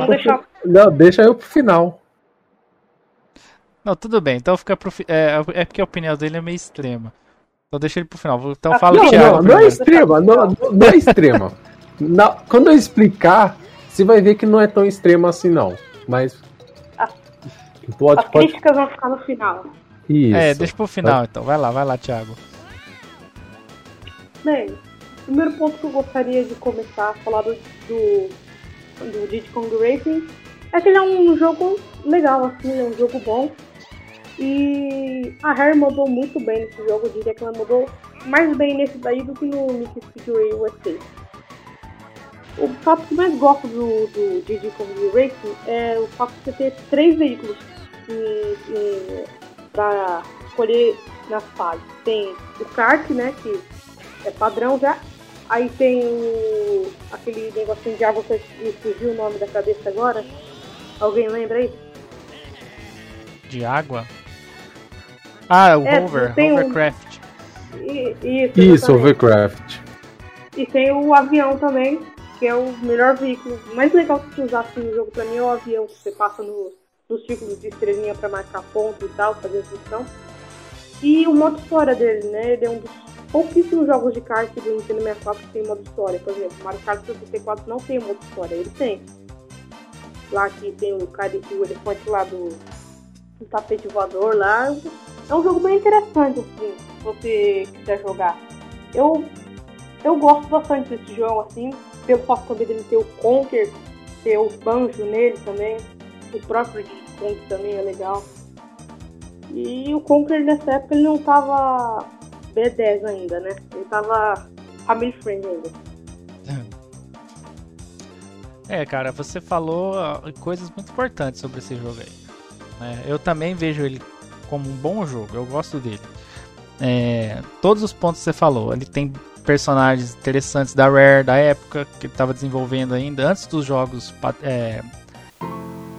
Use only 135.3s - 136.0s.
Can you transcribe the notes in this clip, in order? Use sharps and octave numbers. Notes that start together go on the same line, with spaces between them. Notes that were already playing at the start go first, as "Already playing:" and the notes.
F2 C3 E3 A3 A#5 C6
C#6